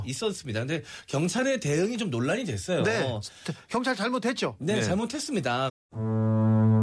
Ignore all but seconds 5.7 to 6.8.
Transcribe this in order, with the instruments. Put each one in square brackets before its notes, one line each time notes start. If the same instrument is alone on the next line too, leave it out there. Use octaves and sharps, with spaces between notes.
[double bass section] A2